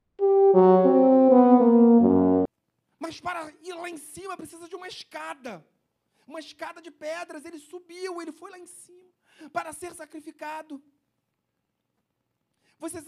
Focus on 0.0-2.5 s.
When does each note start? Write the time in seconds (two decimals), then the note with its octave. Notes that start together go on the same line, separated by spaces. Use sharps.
0.20 G4
0.54 F#3
0.85 C4
1.31 B3
1.60 A#3
2.01 F#2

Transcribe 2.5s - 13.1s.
Mas para ir lá em cima precisa de uma escada. Uma escada de pedras. Ele subiu, ele foi lá em cima para ser sacrificado. Vocês